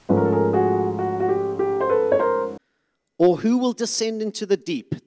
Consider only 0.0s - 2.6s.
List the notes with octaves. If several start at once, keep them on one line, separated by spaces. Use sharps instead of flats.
G#2 F3 A3 C#4 B4
A#4
A4
G#4 A#4
F#4 G#4
F#4
F#4
G4
G4
C5
A4 B4
C#5
A#4 C5